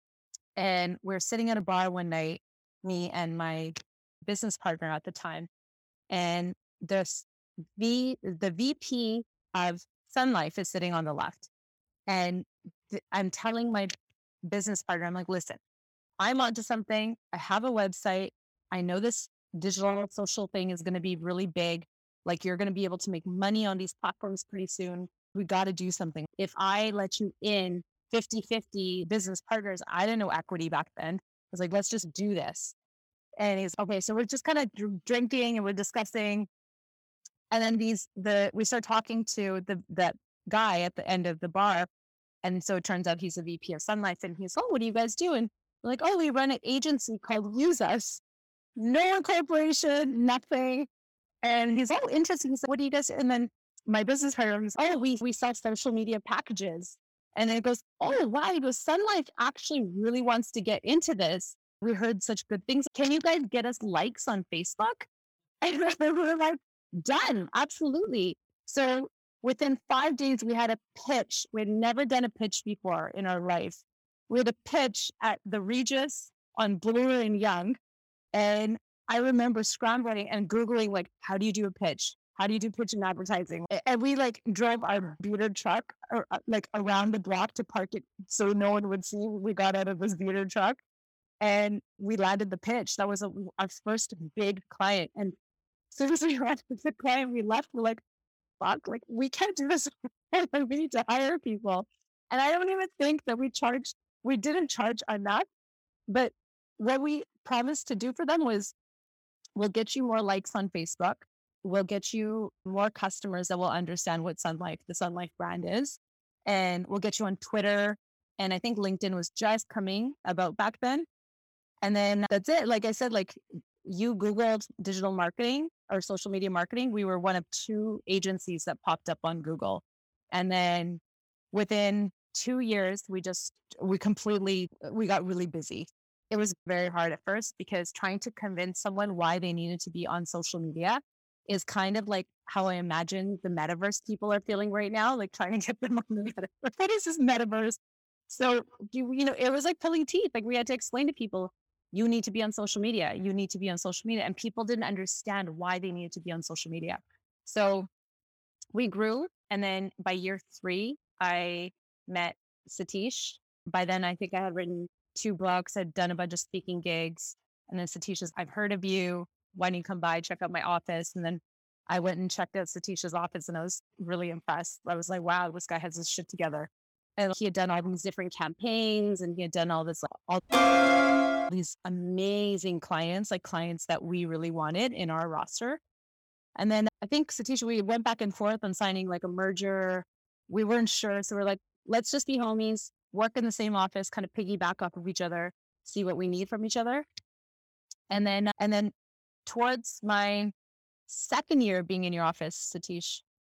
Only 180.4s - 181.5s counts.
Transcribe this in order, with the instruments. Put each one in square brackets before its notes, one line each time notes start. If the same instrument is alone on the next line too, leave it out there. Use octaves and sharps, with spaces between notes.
[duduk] C#4 [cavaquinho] F4 C5 D6 [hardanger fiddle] E5 [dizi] F5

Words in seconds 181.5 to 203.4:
these amazing clients, like clients that we really wanted in our roster. And then I think Satish, we went back and forth on signing like a merger. We weren't sure. So we're like, let's just be homies, work in the same office, kind of piggyback off of each other, see what we need from each other. And then, and then towards my second year of being in your office, Satish,